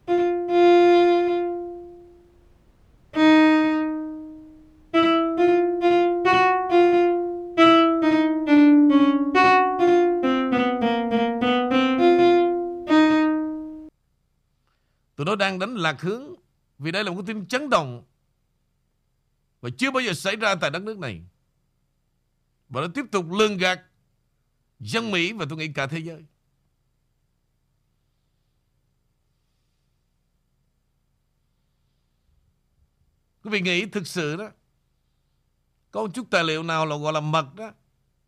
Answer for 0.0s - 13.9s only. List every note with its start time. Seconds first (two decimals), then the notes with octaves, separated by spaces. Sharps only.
0.08 F4
0.52 F4
3.16 D#4
4.94 E4
5.38 F4
5.82 F4
6.25 F#4
6.71 F4
7.58 E4
8.02 D#4
8.47 D4
8.90 C#4
9.35 F#4
9.79 F4
10.23 C4
10.52 B3
10.82 A#3
11.11 A#3
11.42 B3
11.71 C4
11.99 F4
12.88 D#4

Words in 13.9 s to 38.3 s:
Tụi nó đang đánh lạc hướng Vì đây là một cái tin chấn động Và chưa bao giờ xảy ra tại đất nước này. Và nó tiếp tục lường gạt Dân Mỹ và tôi nghĩ cả thế giới. Quý vị nghĩ thực sự đó, Có một chút tài liệu nào là gọi là mật đó